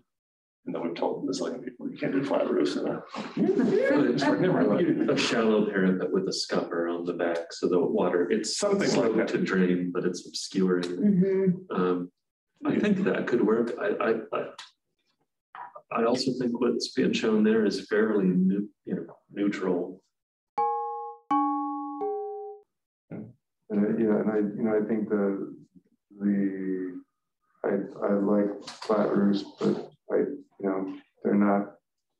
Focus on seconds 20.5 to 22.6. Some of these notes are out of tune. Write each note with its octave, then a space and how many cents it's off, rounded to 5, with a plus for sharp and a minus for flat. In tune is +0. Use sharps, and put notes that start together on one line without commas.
A#4 +0 G#5 +0 C#6 -40
D4 +0 G#5 +0 C#6 +0
G#4 +0 G5 +0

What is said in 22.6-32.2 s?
And yeah, and I, you know, I think the the I I like flat roofs, but I, you know, they're not